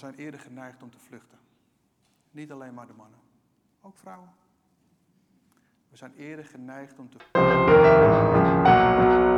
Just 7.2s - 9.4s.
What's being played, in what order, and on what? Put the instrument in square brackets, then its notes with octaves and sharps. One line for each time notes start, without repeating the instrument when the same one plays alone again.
[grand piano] C#2 C3 F3 C5
C5
F1 D#2 D#3 A#4
E5
A1 G#2 D#3
D#2 C#3 F3
B1 A#2 F#3 F#5
B1 B2 F#3